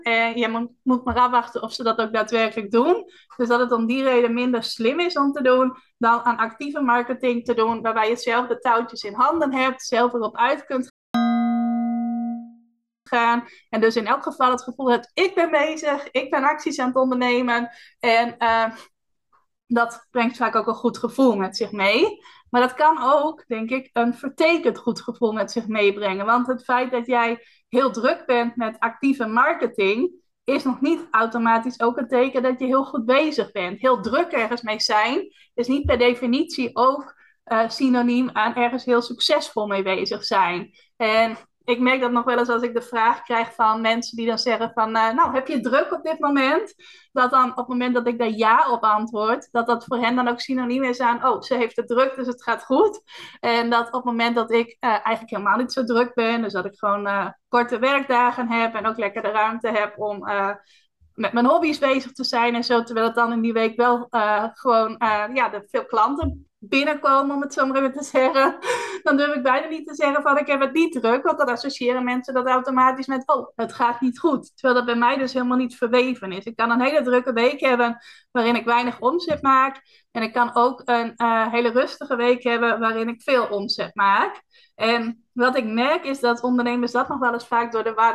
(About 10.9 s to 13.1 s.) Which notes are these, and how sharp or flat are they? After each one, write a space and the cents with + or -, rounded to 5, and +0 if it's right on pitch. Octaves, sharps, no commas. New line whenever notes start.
A#3 +0 F#5 -35